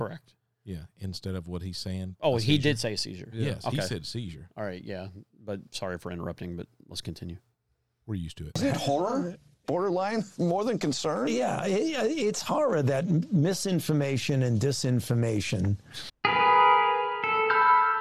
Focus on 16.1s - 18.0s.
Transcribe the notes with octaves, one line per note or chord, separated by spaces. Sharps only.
G#4 A#4 B4
A4
A5 B5 E6 F6 G6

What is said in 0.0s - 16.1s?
Correct. Yeah. Instead of what he's saying. Oh, he seizure. did say seizure. Yes, he Okay. said seizure. All right, yeah. But sorry for interrupting, but let's continue. We're used to it. Isn't it horror? Borderline? More than concern? Yeah, it, it's horror that misinformation and disinformation,